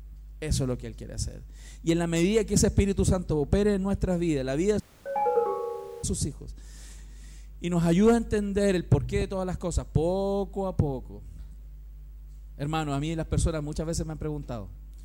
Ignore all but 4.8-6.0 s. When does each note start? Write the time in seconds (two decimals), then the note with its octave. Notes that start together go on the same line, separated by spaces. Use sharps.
5.06 C#5
5.16 G#5
5.26 B4
5.36 A#4
5.46 G4